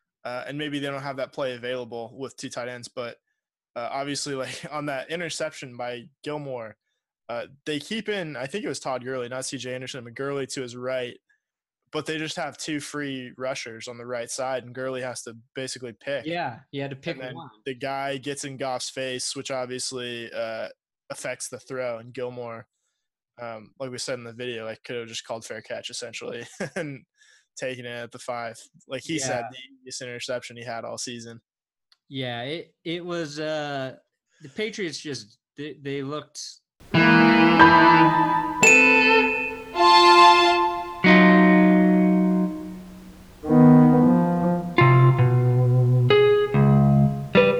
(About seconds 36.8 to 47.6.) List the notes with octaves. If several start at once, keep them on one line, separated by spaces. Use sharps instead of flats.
E3 G#3 A#3
D#4 A5 B5 G6
C4 A4 B4 D#7 E7
F4 A5
F#3 D#4 F4
D#3 B3
F3
C3 F4
B2
G#4
C#2
G3 B4